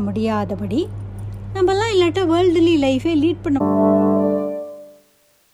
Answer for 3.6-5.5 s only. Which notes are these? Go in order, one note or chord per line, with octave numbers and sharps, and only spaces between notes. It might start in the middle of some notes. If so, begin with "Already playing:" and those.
Already playing: G2 D3 A3 D4
E5
D5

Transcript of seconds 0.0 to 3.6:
முடியாதபடி நம்மலாம் இல்லாட்டா வேர்ல்டுலி லைஃபே லீட் பண்ண